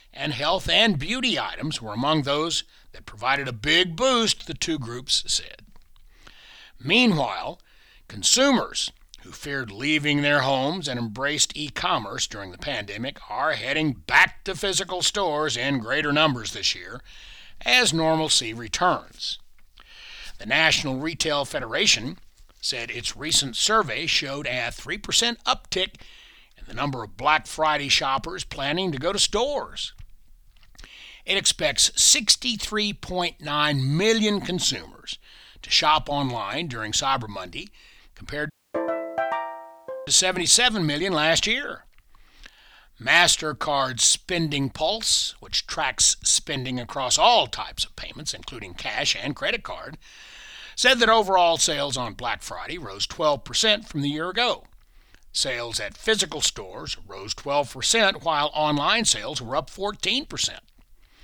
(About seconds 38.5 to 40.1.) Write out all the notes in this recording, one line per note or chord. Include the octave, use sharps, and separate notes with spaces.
E4 A4 C5 D5
E5
E5 G5
A#5 D6
C5